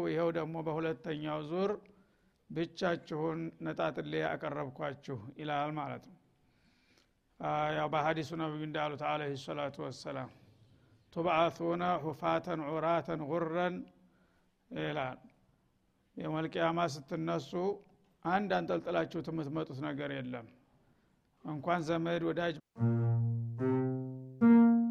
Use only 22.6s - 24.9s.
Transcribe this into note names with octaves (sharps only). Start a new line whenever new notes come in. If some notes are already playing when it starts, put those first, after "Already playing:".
A#2
C3
A#3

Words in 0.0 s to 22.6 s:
ይኸው ደግሞ በሁለተኛው ዙር ብቻችሁን ነጣጥሌ ያቀረብኳችሁ ይላል ማለት ነው። ያው በሀዲሱ ነቢዩ እንዳሉት አለህ ሰላቱ ወሰላም ቱብአቱነ ሁፋተን ዑራተን ጉረን ይላል። የመልቅያማ ስትነሱ አንድ አንጠልጥላችሁት የምትመጡት ነገር የለም። እንኳን ዘመድ ወዳጅ